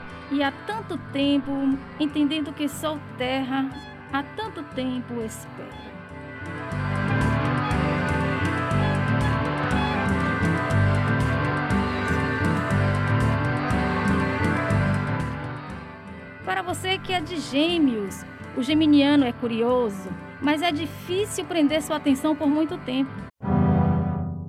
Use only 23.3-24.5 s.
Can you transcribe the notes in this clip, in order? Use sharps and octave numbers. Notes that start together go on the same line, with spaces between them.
F#1 E2 C#3 G3 B3